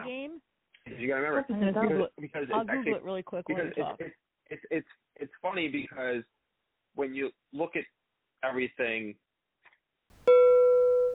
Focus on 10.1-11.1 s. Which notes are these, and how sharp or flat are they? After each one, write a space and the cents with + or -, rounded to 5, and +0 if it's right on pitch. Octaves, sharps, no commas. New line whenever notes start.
B4 +5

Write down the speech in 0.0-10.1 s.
Endgame. You gotta remember I'm gonna it. because I'll it's Google actually it really quick while because you talk. it's, it's it's it's it's funny because when you look at everything,